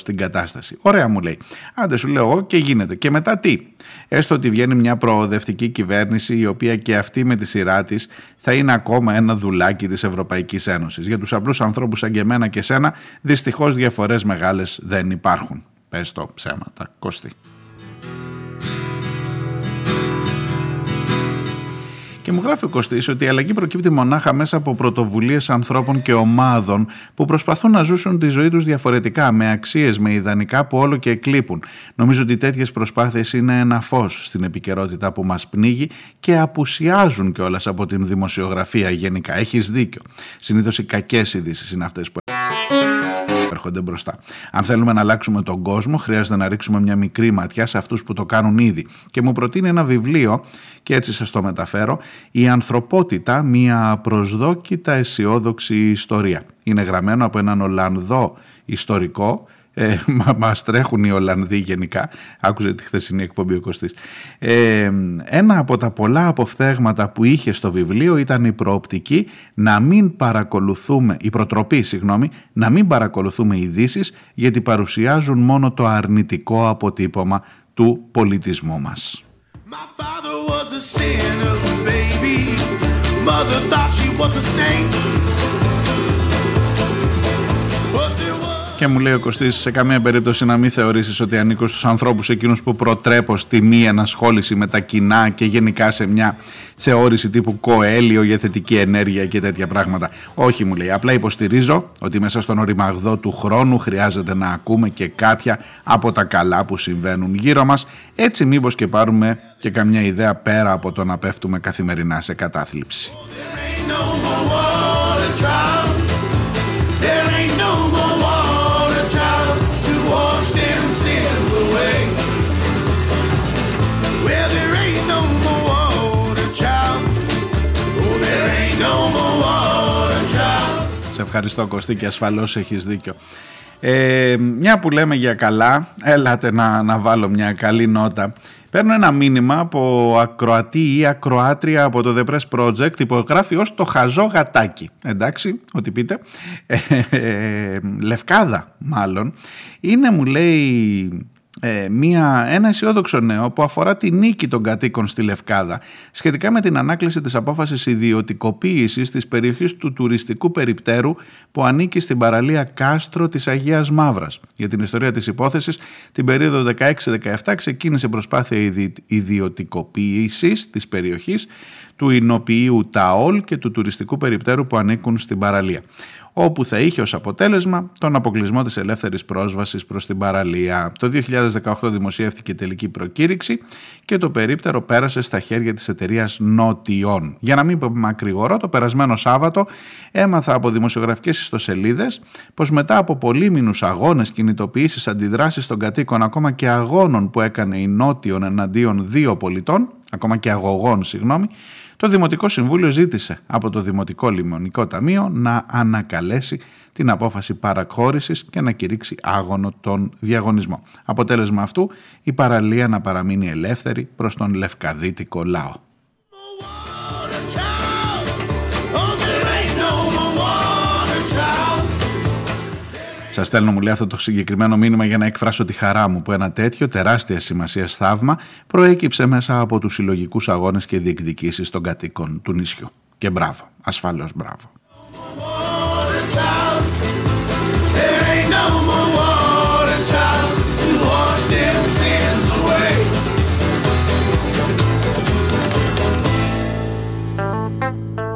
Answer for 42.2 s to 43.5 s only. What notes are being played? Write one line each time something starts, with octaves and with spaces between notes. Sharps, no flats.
B2
A3
C#4
G#3
F#2
G2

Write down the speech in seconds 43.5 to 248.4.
έρχονται μπροστά. Αν θέλουμε να αλλάξουμε τον κόσμο, χρειάζεται να ρίξουμε μια μικρή ματιά σε αυτούς που το κάνουν ήδη. Και μου προτείνει ένα βιβλίο, και έτσι σας το μεταφέρω, «Η ανθρωπότητα μια προσδόκητα αισιόδοξη ιστορία. Είναι γραμμένο από έναν Ολλανδό ιστορικό. Ε, μα, μας τρέχουν οι Ολλανδοί γενικά. Άκουσε τη χθεσινή εκπομπή ο Κωστής. Ε, ένα από τα πολλά αποφθέγματα που είχε στο βιβλίο ήταν η προοπτική να μην παρακολουθούμε η προτροπή συγγνώμη να μην παρακολουθούμε ειδήσεις γιατί παρουσιάζουν μόνο το αρνητικό αποτύπωμα του πολιτισμού μας mother thought she was a saint. Και μου λέει ο Κωστής σε καμία περίπτωση να μην θεωρήσεις ότι ανήκω στους ανθρώπους εκείνους που προτρέπω στη μη ενασχόληση με τα κοινά και γενικά σε μια θεώρηση τύπου κοέλιο για θετική ενέργεια και τέτοια πράγματα. Όχι μου λέει, απλά υποστηρίζω ότι μέσα στον οριμαγδό του χρόνου χρειάζεται να ακούμε και κάποια από τα καλά που συμβαίνουν γύρω μας. Έτσι μήπως και πάρουμε και καμιά ιδέα πέρα από το να πέφτουμε καθημερινά σε κατάθλιψη. Ευχαριστώ Κωστή και ασφαλώς έχεις δίκιο. Ε, μια που λέμε για καλά, έλατε να, να βάλω μια καλή νότα. Παίρνω ένα μήνυμα από ακροατή ή ακροάτρια από το The Press Project, υπογράφει ως το χαζό γατάκι. Εντάξει, ό,τι πείτε. Ε, ε, λευκάδα μάλλον. Είναι μου λέει ε, μια, ένα αισιόδοξο νέο που αφορά τη νίκη των κατοίκων στη Λευκάδα σχετικά με την ανάκληση της απόφασης ιδιωτικοποίησης της περιοχής του τουριστικού περιπτέρου που ανήκει στην παραλία Κάστρο της Αγίας Μαύρας. Για την ιστορία της υπόθεσης, την περίοδο 16-17 ξεκίνησε προσπάθεια ιδι, ιδιωτικοποίησης της περιοχής του Ινοποιείου Ταόλ και του τουριστικού περιπτέρου που ανήκουν στην παραλία όπου θα είχε ως αποτέλεσμα τον αποκλεισμό της ελεύθερης πρόσβασης προς την παραλία. Το 2018 δημοσιεύτηκε τελική προκήρυξη και το περίπτερο πέρασε στα χέρια της εταιρείας Νότιον. Για να μην πω μακρηγορώ, το περασμένο Σάββατο έμαθα από δημοσιογραφικές ιστοσελίδες πως μετά από πολύμηνους αγώνες, κινητοποιήσεις, αντιδράσεις των κατοίκων ακόμα και αγώνων που έκανε η Νότιον εναντίον δύο πολιτών, ακόμα και αγωγών συγγνώμη, το Δημοτικό Συμβούλιο ζήτησε από το Δημοτικό Λιμονικό Ταμείο να ανακαλέσει την απόφαση παρακχώρησης και να κηρύξει άγωνο τον διαγωνισμό. Αποτέλεσμα αυτού η παραλία να παραμείνει ελεύθερη προς τον λευκαδίτικο λαό. Σας στέλνω μου λέει αυτό το συγκεκριμένο μήνυμα για να εκφράσω τη χαρά μου που ένα τέτοιο τεράστια σημασία θαύμα προέκυψε μέσα από τους συλλογικούς αγώνες και διεκδικήσεις των κατοίκων του νησιού. Και μπράβο, ασφαλώς μπράβο.